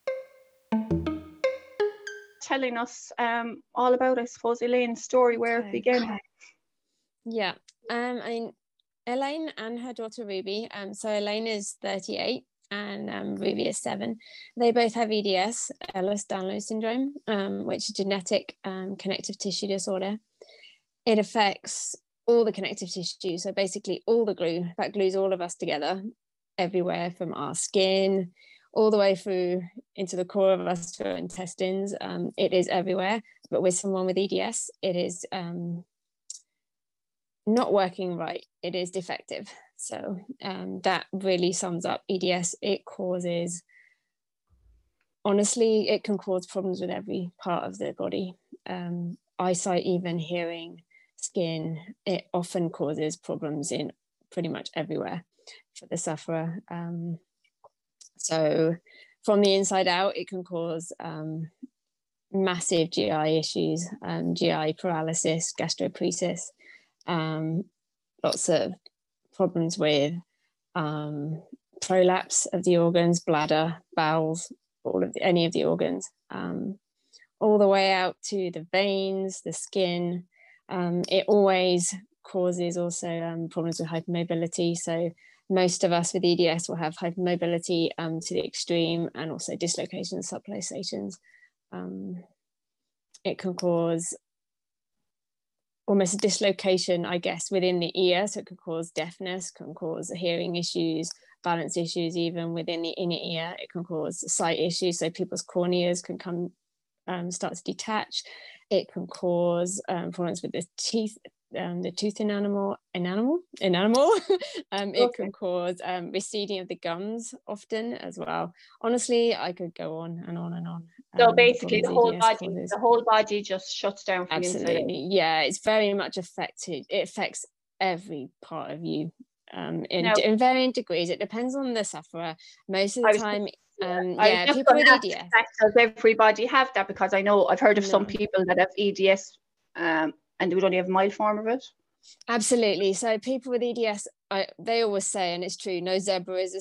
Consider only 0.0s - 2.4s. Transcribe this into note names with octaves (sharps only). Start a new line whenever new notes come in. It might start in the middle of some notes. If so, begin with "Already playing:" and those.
C5
A3
E2
D#4
C5
G#4
G6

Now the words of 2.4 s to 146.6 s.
telling us um, all about, I suppose, Elaine's story, where okay. it began. Yeah. Um, I mean, Elaine and her daughter Ruby. Um, so Elaine is 38 and um, Ruby is seven. They both have EDS, Ehlers-Danlos syndrome, um, which is genetic um, connective tissue disorder. It affects all the connective tissue, so basically all the glue that glues all of us together, everywhere from our skin all the way through into the core of us to our intestines. Um, it is everywhere, but with someone with EDS, it is um, not working right, it is defective. So um, that really sums up EDS. It causes, honestly, it can cause problems with every part of the body um, eyesight, even hearing, skin. It often causes problems in pretty much everywhere for the sufferer. Um, so from the inside out, it can cause um, massive GI issues, um, GI paralysis, gastroparesis, um, lots of problems with um, prolapse of the organs, bladder, bowels, all of the, any of the organs, um, all the way out to the veins, the skin. It always causes also um, problems with hypermobility. So most of us with EDS will have hypermobility um, to the extreme and also dislocations, subluxations. Um, it can cause almost a dislocation, I guess, within the ear. So it could cause deafness, can cause hearing issues, balance issues, even within the inner ear. It can cause sight issues. So people's corneas can come um, start to detach. It can cause um, problems with the teeth, um, the tooth enamel, enamel, enamel. um, it can cause um, receding of the gums often as well. Honestly, I could go on and on and on. So um, basically, the whole body, causes. the whole body just shuts down. Absolutely, yeah. It's very much affected. It affects every part of you um, in, no. in varying degrees. It depends on the sufferer. Most of the time, um, yeah, people with EDS. Does everybody have that? Because I know I've heard of no. some people that have EDS um, and they would only have mild form of it. Absolutely. So people with EDS, I, they always say, and it's true, no zebra is the